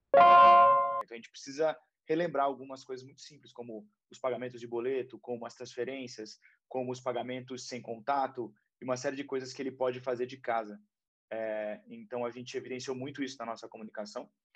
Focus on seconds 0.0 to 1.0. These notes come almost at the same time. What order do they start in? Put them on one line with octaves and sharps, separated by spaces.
C#5 F5 C6